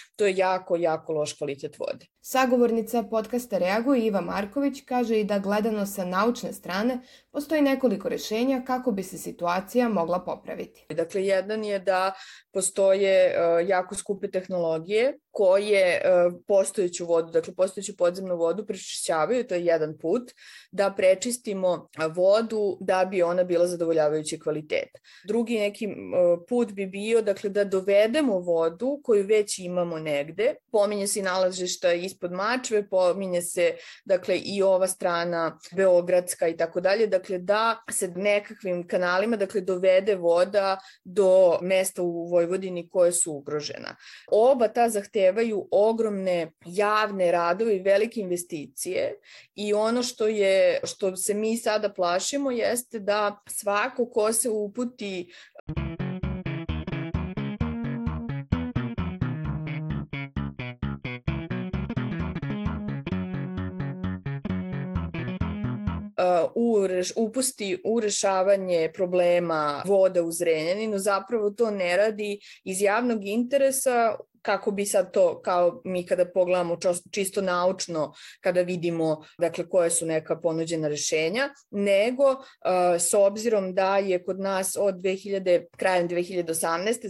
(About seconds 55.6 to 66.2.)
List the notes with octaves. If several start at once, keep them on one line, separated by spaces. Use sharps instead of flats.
D#3
C#2 E3
C#3 F#3
C#2 F#3
C#3 E3
D#2 D#3
F#3
C#3 E3
D#2 F#3
C#3 G#3
D#2 A#3
C#3
D#2
C#3
E2 B3
B2 A#3
E2 F#3
B2 D#3
C#2
C#3
C#2
C#3
C#2
B2
C#2
B2
C#2 E3
B2 F#3
C#2 F#3
A#3
B2 G#3
E3
D#2 F#3
E3
C#3
G#3
D#2
C#3
E3
F#2 F#3
C#3
F#2
C#3
F#2
C#3
G#3
F#2 F#3
C#3
E2
B2 E3
F#3
E2 G#3
B2
E2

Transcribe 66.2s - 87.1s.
uh, u reš, upusti u rešavanje problema voda u Zrenjaninu zapravo to ne radi iz javnog interesa kako bi sad to, kao mi kada pogledamo čisto naučno, kada vidimo dakle, koje su neka ponuđena rešenja, nego uh, s obzirom da je kod nas od 2000, krajem 2018.